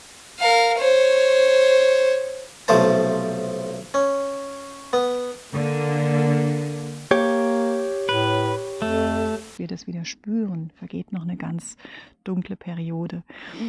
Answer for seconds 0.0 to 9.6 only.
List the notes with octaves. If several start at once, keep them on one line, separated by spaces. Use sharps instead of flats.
A#4 F5
C5 C#5
B1 C3 F3 A3 C5 A5
C#4
B3
D3 A#3
A#3 G4 C#5
A2 B4
F2 A3